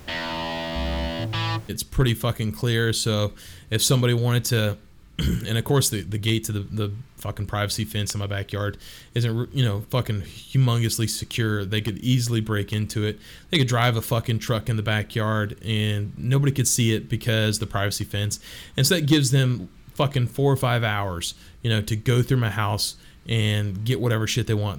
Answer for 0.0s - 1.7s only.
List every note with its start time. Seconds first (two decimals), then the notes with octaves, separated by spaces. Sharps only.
0.08 E2
0.75 C2
1.19 A2
1.34 A2 E3